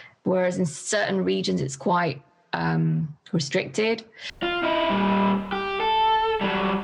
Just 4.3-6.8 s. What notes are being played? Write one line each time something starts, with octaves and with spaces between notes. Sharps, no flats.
F4
D#4 E4
A#2 G3
G4
A4
F#3 G3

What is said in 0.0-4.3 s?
whereas in certain regions it's quite um, restricted.